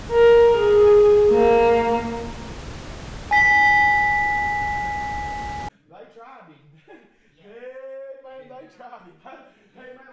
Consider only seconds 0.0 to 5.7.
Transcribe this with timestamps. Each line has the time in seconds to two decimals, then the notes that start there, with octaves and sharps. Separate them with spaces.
0.12 A#4
0.57 G#4
1.30 A#3
3.31 G#5 B6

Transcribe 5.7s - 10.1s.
They tried him. Amen. They tried him. Amen.